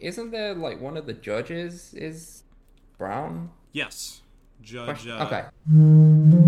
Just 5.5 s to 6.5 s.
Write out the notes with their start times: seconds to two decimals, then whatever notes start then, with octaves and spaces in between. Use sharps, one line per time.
5.66 D#3
6.23 D#3
6.32 F3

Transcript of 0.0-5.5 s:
Isn't there like one of the judges is brown? yes, Judge uh, okay.